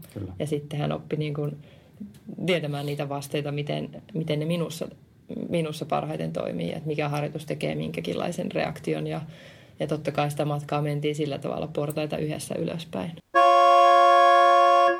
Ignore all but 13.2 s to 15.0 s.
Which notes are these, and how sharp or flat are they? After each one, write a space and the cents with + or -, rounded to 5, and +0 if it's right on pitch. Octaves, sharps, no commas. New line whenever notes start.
F4 +5 C#5 +0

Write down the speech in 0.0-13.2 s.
Kyllä. Ja sitten hän oppi niin kuin tietämään niitä vasteita, miten, miten ne minussa, minussa parhaiten toimii, että mikä harjoitus tekee minkäkinlaisen reaktion ja ja totta kai sitä matkaa mentiin sillä tavalla portaita yhdessä ylöspäin.